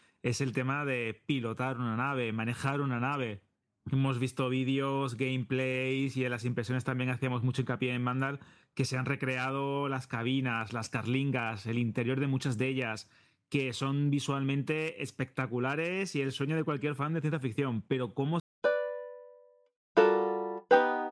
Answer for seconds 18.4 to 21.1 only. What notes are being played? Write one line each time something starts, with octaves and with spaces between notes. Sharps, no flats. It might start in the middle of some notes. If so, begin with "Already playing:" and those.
B4 D5
G3 F4 F#4 A4 A#4
B3 D#4 G4 B4